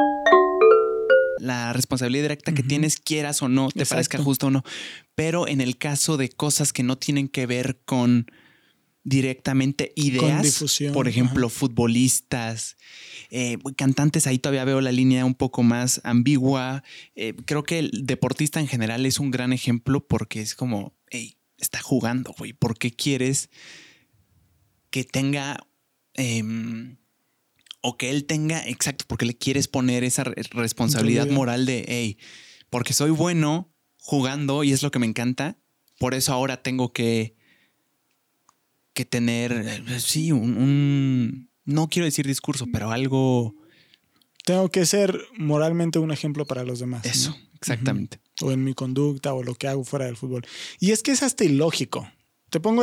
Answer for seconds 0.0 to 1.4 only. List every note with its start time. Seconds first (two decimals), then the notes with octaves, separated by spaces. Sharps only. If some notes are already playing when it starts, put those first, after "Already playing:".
Already playing: D4 D5
0.26 E5
0.31 F#4 F#5
0.61 A4
0.71 B4
1.10 C5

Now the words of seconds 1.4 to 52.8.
la responsabilidad directa que tienes, quieras o no, te Exacto. parezca justo o no. Pero en el caso de cosas que no tienen que ver con directamente ideas, por ejemplo, ajá. futbolistas, eh, cantantes, ahí todavía veo la línea un poco más ambigua. Eh, creo que el deportista en general es un gran ejemplo porque es como, hey, está jugando, güey, ¿por qué quieres que tenga... em, o que él tenga, exacto, porque le quieres poner esa re- responsabilidad Responsabilidad. moral de, hey, porque soy bueno jugando y es lo que me encanta, por eso ahora tengo que, que tener, eh, sí, un, un- no quiero decir discurso, pero algo, Tengo que ser moralmente un ejemplo para los demás. ¿no? eso, exactamente. o en mi conducta o lo que hago fuera del fútbol. Y es que es hasta ilógico. Te pongo